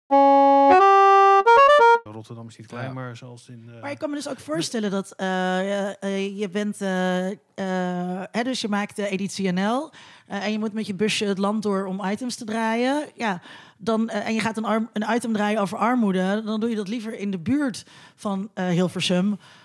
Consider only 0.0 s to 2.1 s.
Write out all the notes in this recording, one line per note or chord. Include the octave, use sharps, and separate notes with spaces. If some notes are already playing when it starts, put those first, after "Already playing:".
C#4
F#4
G4
A#4
C#5
D5
A#4